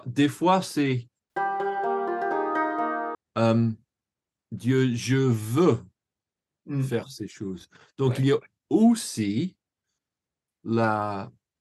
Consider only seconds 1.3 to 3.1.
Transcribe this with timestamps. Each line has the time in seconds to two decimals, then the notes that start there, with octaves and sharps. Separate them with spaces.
1.36 G3 G4
1.60 G3
1.83 A#3
2.07 F4
2.21 G4
2.31 D#4 G#4
2.55 D#4
2.78 A#3